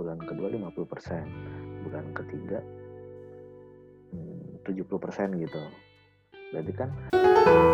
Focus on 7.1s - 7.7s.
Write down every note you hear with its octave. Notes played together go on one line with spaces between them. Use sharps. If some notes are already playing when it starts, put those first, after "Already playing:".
F#4
G#4
A4
E2 B4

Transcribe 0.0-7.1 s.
bulan kedua 50% bulan ketiga hmm, 70% gitu. Berarti kan